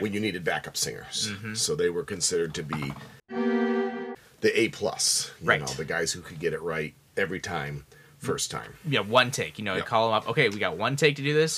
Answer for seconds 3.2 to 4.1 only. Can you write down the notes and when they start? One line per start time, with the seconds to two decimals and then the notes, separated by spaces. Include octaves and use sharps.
3.34 A#3 B3 G4